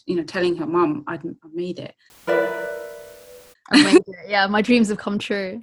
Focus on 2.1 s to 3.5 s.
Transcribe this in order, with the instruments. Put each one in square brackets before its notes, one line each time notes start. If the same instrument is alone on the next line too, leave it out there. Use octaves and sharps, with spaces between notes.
[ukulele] A#4 B4 D5 E5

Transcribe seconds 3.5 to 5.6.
I made it. Yeah, my dreams have come true.